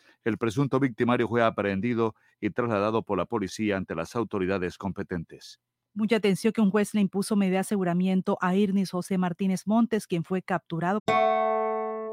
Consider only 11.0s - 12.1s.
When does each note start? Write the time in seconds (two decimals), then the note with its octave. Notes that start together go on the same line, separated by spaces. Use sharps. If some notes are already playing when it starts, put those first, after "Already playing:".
11.08 A3 F#5